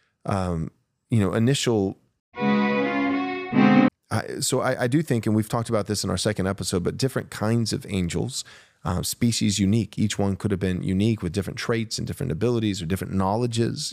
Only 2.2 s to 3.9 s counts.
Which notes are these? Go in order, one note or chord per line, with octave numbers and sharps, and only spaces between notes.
C#3 G#3 F#4 B4
C#4 F4
F#4
B2 D3 G#3 B3 C4 F#4